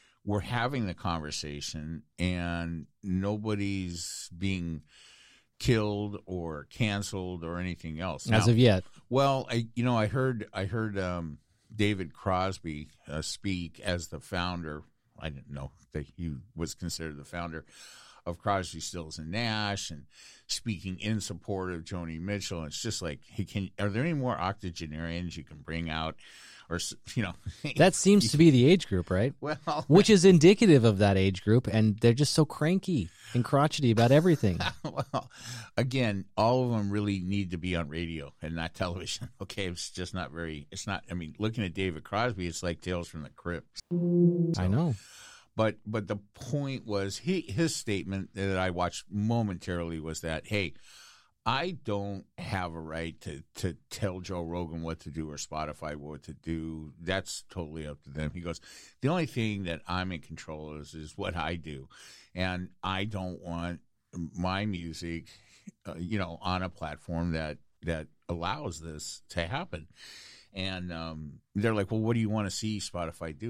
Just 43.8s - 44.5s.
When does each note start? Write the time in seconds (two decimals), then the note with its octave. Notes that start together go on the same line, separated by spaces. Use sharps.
43.91 F3
44.23 E3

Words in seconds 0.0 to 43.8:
we're having the conversation and nobody's being killed or canceled or anything else. As Now- of yet, well, I you know I heard I heard um, David Crosby uh, speak as the founder. I didn't know that he was considered the founder of Crosby, Stills and Nash, and speaking in support of Joni Mitchell. It's just like he can. Are there any more octogenarians you can bring out, or you know? that seems to be the age group, right? well, Which is indicative of that age group, and they're just so cranky and crotchety about everything. well, again, all of them really need to be on radio and not television. Okay, it's just not very. It's not. I mean, looking at David Crosby, it's like Tales from the Crypt.